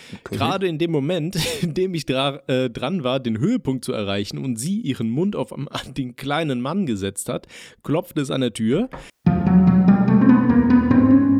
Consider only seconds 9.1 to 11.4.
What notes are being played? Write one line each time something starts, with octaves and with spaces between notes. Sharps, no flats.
E2 F3
F#3
B2 F#3
G3
B2 A3
C4
B3
E2 A#3
B3
G#2 C4
C#4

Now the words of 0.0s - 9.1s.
Gerade in dem Moment, in dem ich dra äh, dran war, den Höhepunkt zu erreichen und sie ihren Mund auf den kleinen Mann gesetzt hat, klopfte es an der Tür